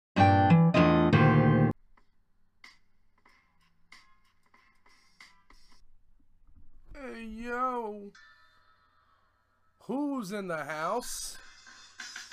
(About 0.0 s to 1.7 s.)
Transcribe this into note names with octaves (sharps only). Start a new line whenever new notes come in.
G2 A#2 D4 C#5 G5
E3
E2 A2 A3 D4 F4 D#5
D2 A#2 D#3 G4 C5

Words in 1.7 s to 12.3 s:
Hey, yo. Who's in the house?